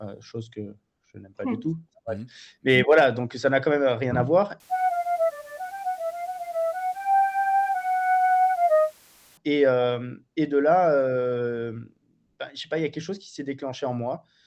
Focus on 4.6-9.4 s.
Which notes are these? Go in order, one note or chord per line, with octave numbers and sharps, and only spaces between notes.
F#5
F5
F5
E5
D5
D5
F#5
G5
F#5
E5
F5
F#5
F5
E5
F#5
G5
F#5
F5
D#5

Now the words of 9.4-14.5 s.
Et, et de là, je sais pas, il y a quelque chose qui s'est déclenché en moi,